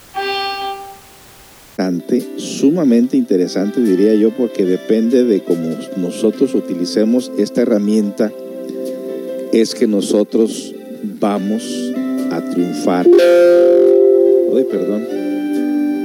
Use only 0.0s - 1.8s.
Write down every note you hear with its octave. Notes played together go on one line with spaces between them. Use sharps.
G4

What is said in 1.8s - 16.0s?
sumamente interesante diría yo, porque depende de cómo nosotros utilicemos esta herramienta, es que nosotros vamos a triunfar. Ay, perdón.